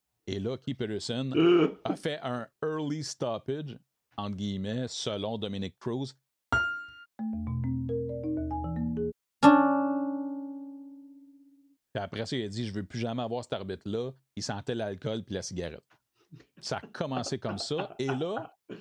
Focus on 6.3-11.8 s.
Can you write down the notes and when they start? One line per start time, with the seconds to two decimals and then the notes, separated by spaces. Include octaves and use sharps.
6.52 F6
7.19 A3
7.33 E2
7.47 B2
7.64 C4
7.89 A#4
8.09 D5
8.24 D#4
8.37 D#2
8.51 G#5
8.64 E3
8.76 A#3
8.97 G#4
9.43 C#4 D4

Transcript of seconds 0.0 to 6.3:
Et là, Keith Peterson Euh, a fait un early stoppage, entre guillemets, selon Dominic Cruz.